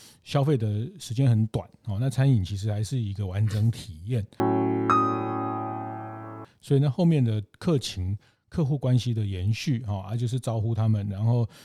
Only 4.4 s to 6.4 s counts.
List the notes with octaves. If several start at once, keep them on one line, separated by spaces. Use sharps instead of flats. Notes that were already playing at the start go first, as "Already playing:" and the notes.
Already playing: A2 F#3 C#4
D#6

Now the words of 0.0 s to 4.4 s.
消费的时间很短哦，那餐饮其实还是一个完整体验，